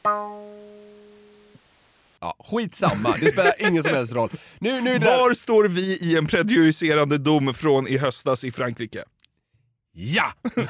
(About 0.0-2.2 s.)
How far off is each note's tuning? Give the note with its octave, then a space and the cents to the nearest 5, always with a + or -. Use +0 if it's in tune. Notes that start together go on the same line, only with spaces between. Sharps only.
G#3 +0 D#5 +0